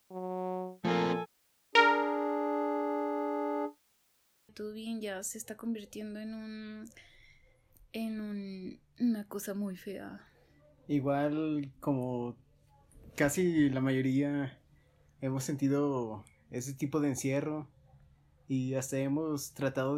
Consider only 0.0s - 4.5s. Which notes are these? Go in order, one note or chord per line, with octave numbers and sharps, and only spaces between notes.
F#3
A#2 F3 A3 C4 A4 A#4 G#5
D4 G#4 A#4